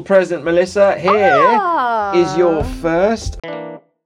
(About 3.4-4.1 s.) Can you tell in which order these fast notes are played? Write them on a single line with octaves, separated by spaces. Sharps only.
E3 D4 A#3